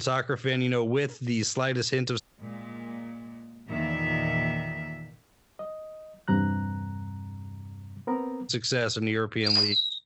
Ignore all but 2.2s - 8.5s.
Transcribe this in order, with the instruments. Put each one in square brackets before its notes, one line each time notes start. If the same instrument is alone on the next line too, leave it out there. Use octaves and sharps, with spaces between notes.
[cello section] A#2 G#3
E2 A#2 D#3 E5
[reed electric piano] D#5
E2 G2 C3 A#5 F#6
B3 C4 A#4 A#5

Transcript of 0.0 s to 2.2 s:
soccer fan, you know, with the slightest hint of